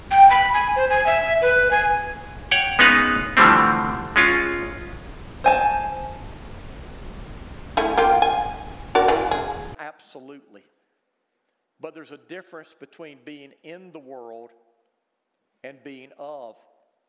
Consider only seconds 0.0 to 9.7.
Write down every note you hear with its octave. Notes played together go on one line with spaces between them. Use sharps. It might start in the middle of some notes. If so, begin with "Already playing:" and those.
G5
B5
G#5
C5
G#5
E5
B4
G#5
C#5 F#5 G5
G#3 B3 C#4 D#4 B4 F5
D3 E3 F3 G3 A3 C4
G#3 C#4 F4
C5 G#5 A5
A3 E4 G#4
A#3 F4 G4
G#5
F#4 A#4 D5
E3
G#4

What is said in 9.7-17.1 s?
Absolutely. But there's a difference between being in the world and being of